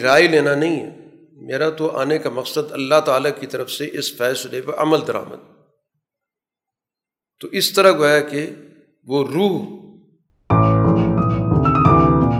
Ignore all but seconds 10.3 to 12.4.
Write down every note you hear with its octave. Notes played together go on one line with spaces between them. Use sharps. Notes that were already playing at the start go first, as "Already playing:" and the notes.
A1 A2 E3 D6
A#1 A2 E3
B1 A2 E3 D#6
D2 C3 D#3
E6
D#6
D2 C3 E3 D6
A#2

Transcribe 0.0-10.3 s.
رائے لینا نہیں ہے۔ میرا تو آنے کا مقصد اللہ تعالیٰ کی طرف سے اس فیصلے پر عمل درآمد۔ تو اس طرح گویا کہ وہ روح